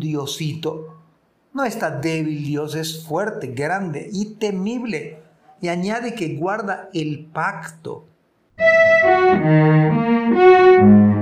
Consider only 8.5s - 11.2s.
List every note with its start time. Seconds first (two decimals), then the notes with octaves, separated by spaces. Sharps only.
8.62 E5
9.05 F#4
9.39 D#3
9.95 A#3
10.35 F#4
10.80 G#2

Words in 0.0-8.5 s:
diosito, no está débil, Dios es fuerte, grande y temible. Y añade que guarda el pacto